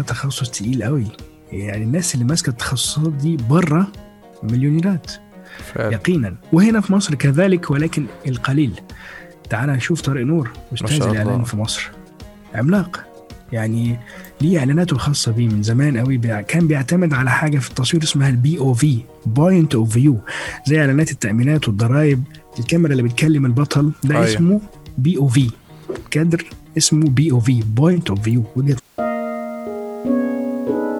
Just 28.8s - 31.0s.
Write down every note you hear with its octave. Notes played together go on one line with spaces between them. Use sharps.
A#3 A#4 D#5 F5
G#4
B3 C#4 D4 C#5
D4 D#4 G#4 A4 B4